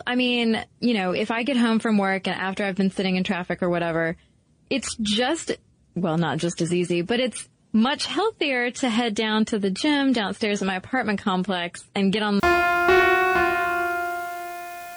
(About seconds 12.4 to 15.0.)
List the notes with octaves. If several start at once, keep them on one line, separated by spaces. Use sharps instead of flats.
F4
F#4
F4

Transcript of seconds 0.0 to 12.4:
I mean, you know, if I get home from work and after I've been sitting in traffic or whatever, it's just, well, not just as easy, but it's much healthier to head down to the gym downstairs in my apartment complex and get on